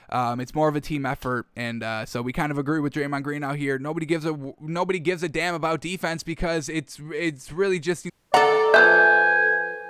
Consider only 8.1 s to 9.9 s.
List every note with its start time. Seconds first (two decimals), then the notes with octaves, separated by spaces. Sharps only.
8.34 A4 D5 F#5 A#5
8.74 F3 B4 E5 G#5 G6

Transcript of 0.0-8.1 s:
Um, it's more of a team effort, and uh, so we kind of agree with Draymond Green out here. Nobody gives a nobody gives a damn about defense because it's it's really just you